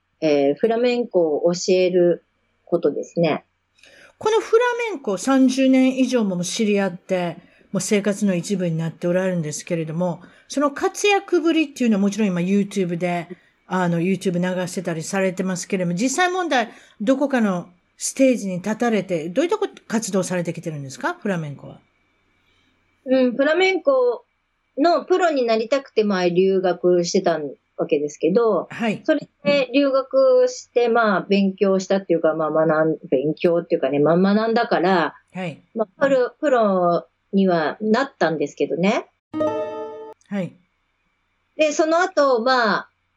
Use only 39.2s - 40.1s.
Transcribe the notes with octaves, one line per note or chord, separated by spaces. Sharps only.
D#4
D#5
A4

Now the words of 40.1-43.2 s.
はい。で、その後、まあ、